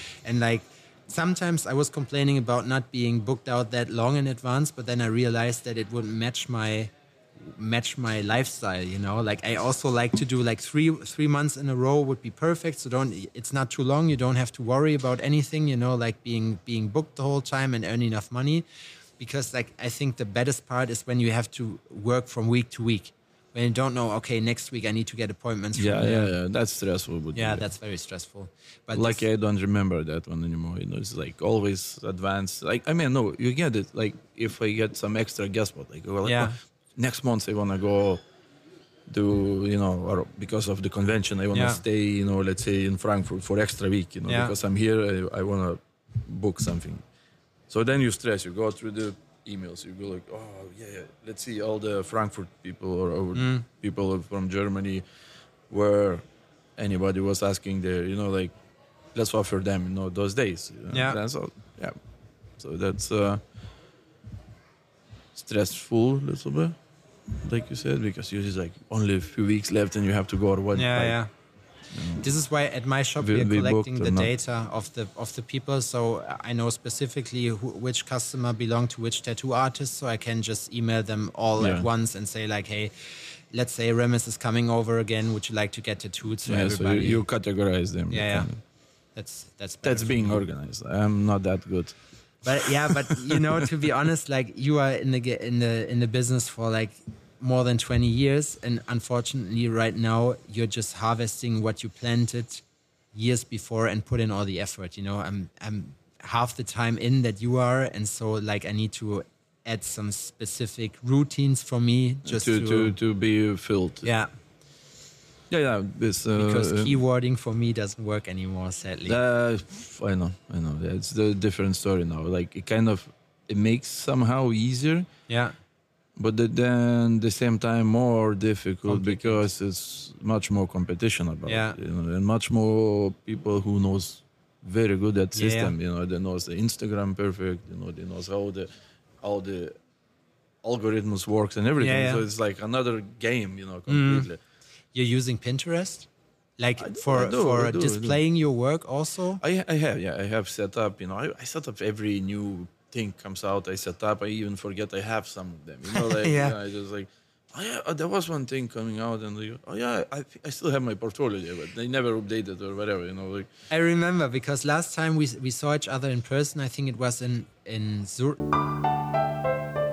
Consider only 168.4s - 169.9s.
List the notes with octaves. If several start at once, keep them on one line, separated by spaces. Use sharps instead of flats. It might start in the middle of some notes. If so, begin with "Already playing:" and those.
Already playing: D2 D3 A3 D4 F#4
B5 D6
F#5 A5
E5 G5
C5 E5
D5